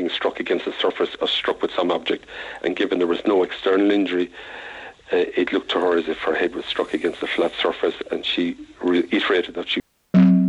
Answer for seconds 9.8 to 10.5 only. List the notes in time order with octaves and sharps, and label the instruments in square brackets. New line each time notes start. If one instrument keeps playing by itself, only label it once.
[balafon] F#3 C4